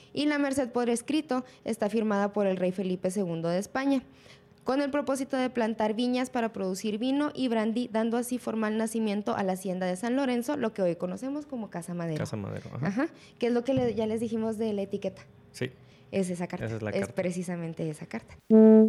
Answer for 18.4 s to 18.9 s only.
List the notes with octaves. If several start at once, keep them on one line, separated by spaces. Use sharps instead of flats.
A3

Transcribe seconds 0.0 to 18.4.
y la merced por escrito está firmada por el rey Felipe II de España, con el propósito de plantar viñas para producir vino y brandy, dando así formal nacimiento a la hacienda de San Lorenzo, lo que hoy conocemos como Casa Madero. Casa Madero. Ajá. Ajá, que es lo que le- ya les dijimos de la etiqueta. Sí. Es esa carta. Esa es la carta. precisamente esa carta.